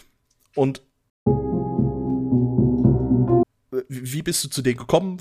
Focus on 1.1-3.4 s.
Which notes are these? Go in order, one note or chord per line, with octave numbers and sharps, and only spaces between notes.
C2 G#4
F3
C2
C3
B2
C2
C2
B2
F4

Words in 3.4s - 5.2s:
äh, wie bist du zu denen gekommen?